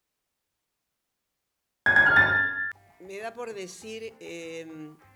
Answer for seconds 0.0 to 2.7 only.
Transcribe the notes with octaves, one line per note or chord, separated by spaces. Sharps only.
G#6
G#6
F6
A6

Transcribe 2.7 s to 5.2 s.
me da por decir eh,